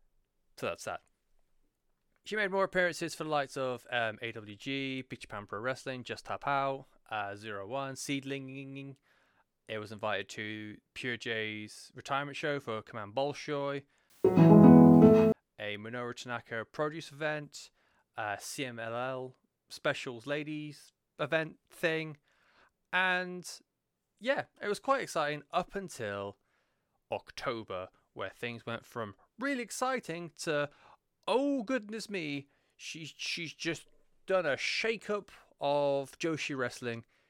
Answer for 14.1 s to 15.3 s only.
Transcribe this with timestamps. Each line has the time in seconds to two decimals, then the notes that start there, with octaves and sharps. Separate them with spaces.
14.24 F#3
14.37 E3
14.49 G#3
14.63 B3
15.02 A3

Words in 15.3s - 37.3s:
a Minoru Tanaka produce event, uh, CMLL specials ladies event thing, and yeah, it was quite exciting up until October, where things went from really exciting to oh goodness me, she's she's just done a shake up of Joshi wrestling